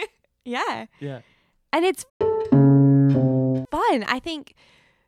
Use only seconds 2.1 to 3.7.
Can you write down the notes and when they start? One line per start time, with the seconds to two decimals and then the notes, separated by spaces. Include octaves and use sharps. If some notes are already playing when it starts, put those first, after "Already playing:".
2.21 A4
2.52 C#3
3.14 C3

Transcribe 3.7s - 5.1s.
fun. I think